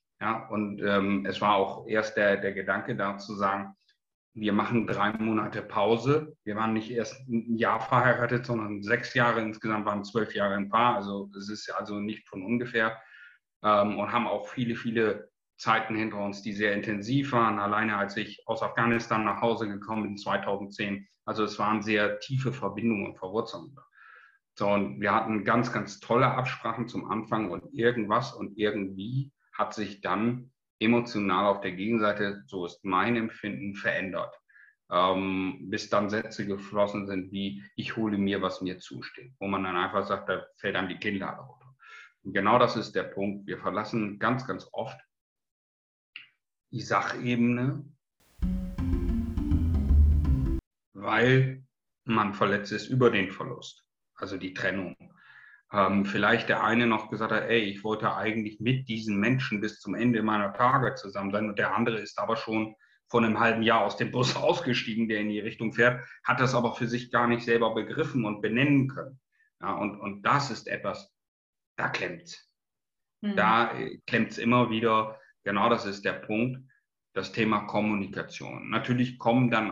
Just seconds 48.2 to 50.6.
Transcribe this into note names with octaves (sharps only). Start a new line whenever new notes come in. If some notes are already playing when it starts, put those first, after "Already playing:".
F#3
F2
F4
A#3
D4
E2
C#2
D2
D3
C2
E4